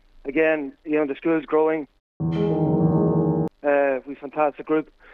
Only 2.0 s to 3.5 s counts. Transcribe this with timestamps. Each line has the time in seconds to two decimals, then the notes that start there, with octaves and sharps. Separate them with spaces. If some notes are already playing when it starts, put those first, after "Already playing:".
2.20 E2
2.36 G#3
2.50 D#3
2.66 F#1
2.80 E2
2.95 G#3
3.11 D#3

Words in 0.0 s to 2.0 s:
again, you know, the school's growing.